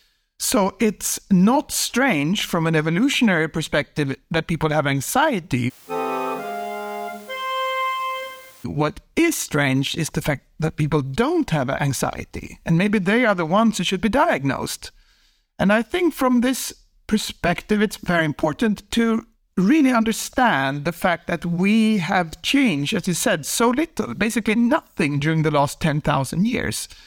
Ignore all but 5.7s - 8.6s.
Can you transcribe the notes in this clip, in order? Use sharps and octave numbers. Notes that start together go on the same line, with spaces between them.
E3 C4 G4 A4 D#6
G#3 F5
C5 C6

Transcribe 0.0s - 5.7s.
So it's not strange from an evolutionary perspective that people have anxiety.